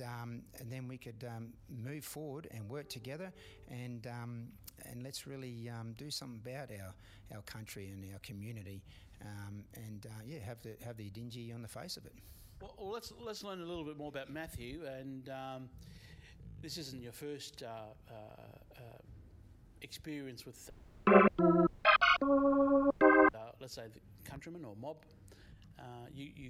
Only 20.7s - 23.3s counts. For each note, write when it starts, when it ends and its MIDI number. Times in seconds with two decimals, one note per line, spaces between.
21.07 21.27 55
21.07 21.27 56
21.07 21.27 66
21.07 21.27 72
21.07 21.27 74
21.07 21.27 76
21.39 21.66 53
21.39 21.66 64
21.85 21.96 75
21.85 21.96 76
21.85 21.96 79
21.85 21.96 80
21.85 21.96 84
21.85 21.96 87
22.01 22.16 77
22.01 22.16 85
22.01 22.16 87
22.01 22.16 90
22.22 22.90 61
23.01 23.28 63
23.01 23.28 67
23.01 23.28 72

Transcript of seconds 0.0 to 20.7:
um, and then we could um, move forward and work together and um, and let's really um, do something about our our country and our community um, and uh, yeah have the have the Yidindji on the face of it. Well, well, let's let's learn a little bit more about Matthew and um, this isn't your first uh, uh, uh experience with